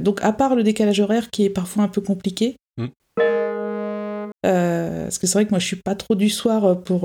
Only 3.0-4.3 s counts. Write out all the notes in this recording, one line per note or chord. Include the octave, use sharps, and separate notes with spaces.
G#3 A#4 D#5